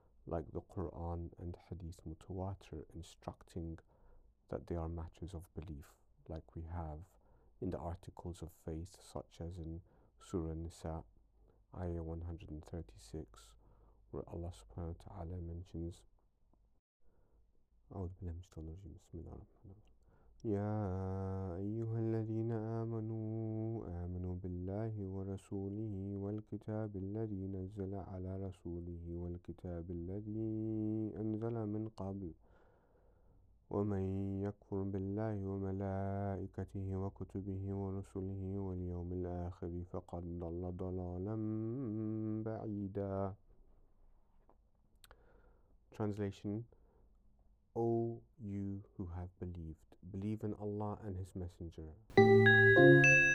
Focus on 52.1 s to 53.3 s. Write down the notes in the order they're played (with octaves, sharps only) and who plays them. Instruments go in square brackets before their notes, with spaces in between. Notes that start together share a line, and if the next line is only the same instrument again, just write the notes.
[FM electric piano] A2 G4 B6
[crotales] G#6
[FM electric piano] C#3 F4 C5
[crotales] E7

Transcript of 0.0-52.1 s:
like the Quran and Hadith Mutawatir instructing that they are matters of belief, like we have in the articles of faith, such as in Surah Nisa, Ayah 136, where Allah subhanahu wa ta'ala mentions أعوذ بالله من الشيطان الرجيم. بسم الله الرحمن الرحيم. يا أيها الذين آمنوا آمنوا بالله ورسوله والكتاب الذي نزل على رسوله والكتاب الذي أنزل من قبل. ومن يكفر بالله وملائكته وكتبه ورسله واليوم الآخر فقد ضل ضلالا بعيدا Translation O you who have believed, believe in Allah and His Messenger,